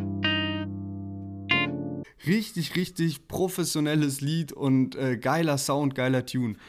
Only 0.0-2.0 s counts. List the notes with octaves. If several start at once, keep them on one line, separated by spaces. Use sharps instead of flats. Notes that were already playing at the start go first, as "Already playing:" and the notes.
Already playing: G2 E3 G3
D#4
C#3 F3 A3 D4 F4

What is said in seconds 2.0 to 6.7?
richtig, richtig professionelles Lied und äh, geiler Sound, geiler Tune.